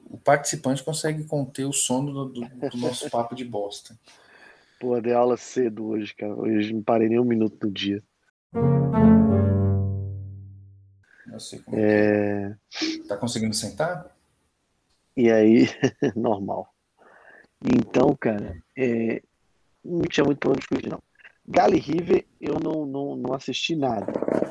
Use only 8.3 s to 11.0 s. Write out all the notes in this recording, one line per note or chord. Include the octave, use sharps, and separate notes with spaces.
F2 C#3 A#3
F2 C#3 A3
G2 G3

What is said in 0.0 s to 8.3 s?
o participante consegue conter o sono do, do- do nosso papo de bosta. Pô, dei aula cedo hoje, cara. Hoje não parei nem um minuto no dia.